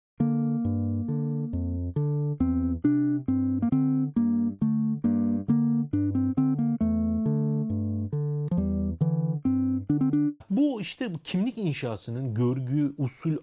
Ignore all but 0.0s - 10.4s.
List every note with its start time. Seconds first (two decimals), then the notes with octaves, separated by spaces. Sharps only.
0.20 D3 A#3
0.65 G2
1.08 D3
1.53 F2
1.96 D3
2.40 E2 C4
2.84 C3 D4
3.28 G2 C4
3.62 A#3
3.72 D3 C4
4.16 G2 A#3
4.61 D3 A3
5.04 G2 A#3
5.48 D3 A#3
5.93 G2 D4
6.15 C4
6.37 D3 C4
6.59 A#3
6.81 E2 A3
7.26 D3
7.70 G2
8.13 D3
8.51 F3
8.57 E2 G3
9.01 D3 E3
9.45 G2 C4
9.89 D3 D4
10.01 C4
10.13 D4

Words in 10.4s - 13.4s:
Bu işte kimlik inşasının görgü, usul,